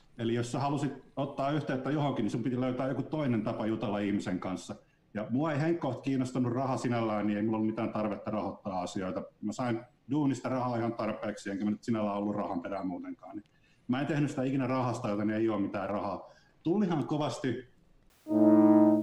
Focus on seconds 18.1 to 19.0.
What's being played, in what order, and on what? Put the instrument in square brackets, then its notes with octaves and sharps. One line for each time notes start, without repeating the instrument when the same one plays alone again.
[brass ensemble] A2 D#4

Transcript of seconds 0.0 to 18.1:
Eli jos sä halusit ottaa yhteyttä johonkin, niin sun piti löytää joku toinen tapa jutella ihmisen kanssa. Ja mua ei henkkoht kiinnostanut raha sinällään, niin ei mulla ollut mitään tarvetta rahoittaa asioita. Mä sain duunista rahaa ihan tarpeeksi, enkä mä nyt sinällään ollut rahan perään muutenkaan. Niin mä en tehnyt sitä ikinä rahasta, joten ei ole mitään rahaa. Tullihan kovasti